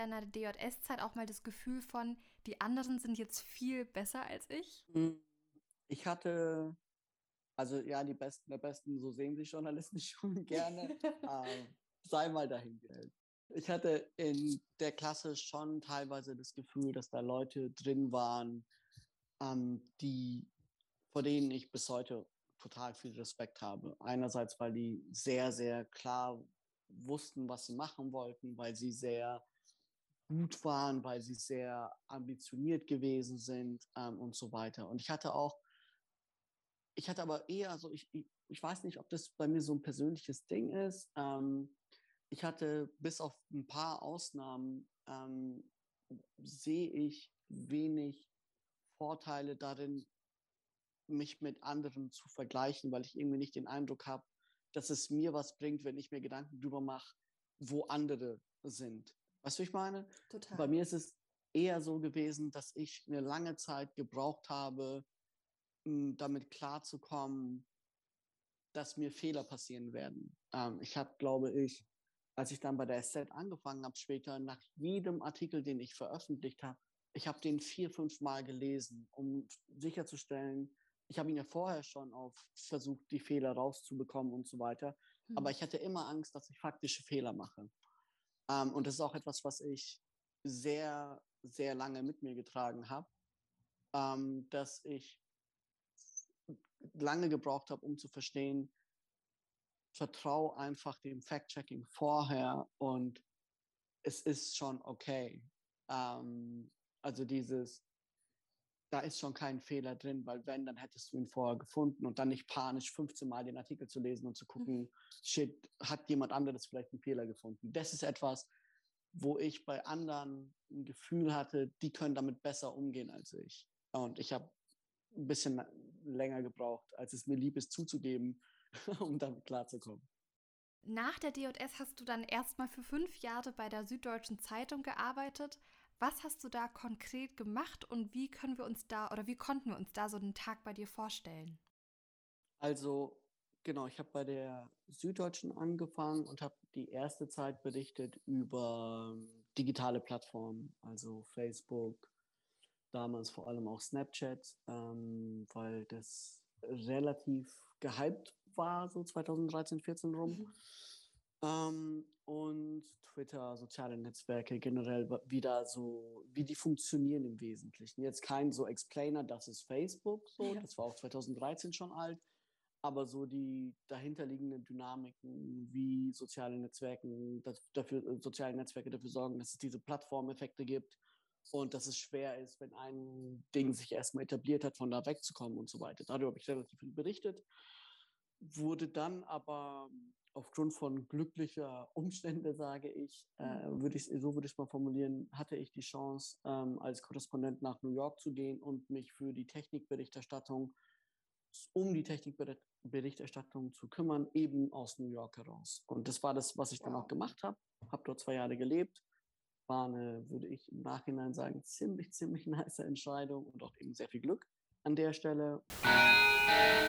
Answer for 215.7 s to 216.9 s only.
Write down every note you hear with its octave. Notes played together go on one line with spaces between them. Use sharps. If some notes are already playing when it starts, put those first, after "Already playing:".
B2 G#3 A#5 F#6
G#4 D7
A3 D#4 G#5